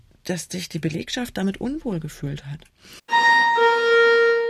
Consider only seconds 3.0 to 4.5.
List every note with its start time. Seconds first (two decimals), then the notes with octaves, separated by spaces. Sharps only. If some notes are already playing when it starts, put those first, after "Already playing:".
3.10 A#5
3.57 A#4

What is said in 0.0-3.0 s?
dass sich die Belegschaft damit unwohl gefühlt hat.